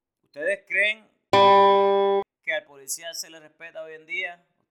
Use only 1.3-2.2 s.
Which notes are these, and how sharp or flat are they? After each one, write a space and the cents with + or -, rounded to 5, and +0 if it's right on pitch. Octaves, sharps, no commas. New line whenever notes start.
G3 +15